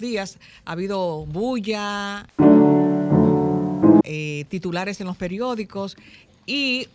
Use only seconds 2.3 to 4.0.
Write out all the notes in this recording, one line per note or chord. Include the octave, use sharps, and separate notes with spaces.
D3 F#3 A3 D4
F2 D3 F#3 A3
A2 E3 G#3 C4 D#4